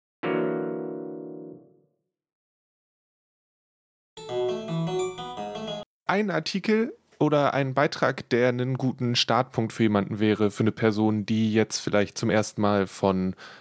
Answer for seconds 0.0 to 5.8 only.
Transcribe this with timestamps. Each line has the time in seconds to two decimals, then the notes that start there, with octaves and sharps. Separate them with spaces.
0.23 D3 E3 F#3 A#3
4.17 A4
4.29 B2
4.49 A3
4.68 E3
4.87 F#3
4.99 D6
5.18 B3
5.37 G#2
5.55 A3
5.68 G#3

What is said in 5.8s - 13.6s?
Ein Artikel oder ein Beitrag, der einen guten Startpunkt für jemanden wäre, für eine Person, die jetzt vielleicht zum ersten Mal von